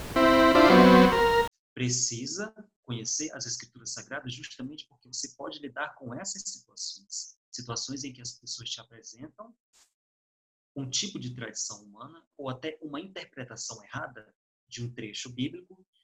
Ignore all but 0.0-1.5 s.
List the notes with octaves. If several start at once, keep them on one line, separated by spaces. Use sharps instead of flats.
C4 E4
D4 E4 F4 C5
F#3 B3 C4
A#4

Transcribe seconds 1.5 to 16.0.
precisa conhecer as escrituras sagradas justamente porque você pode lidar com essas situações, situações em que as pessoas te apresentam um tipo de tradição humana ou até uma interpretação errada de um trecho bíblico,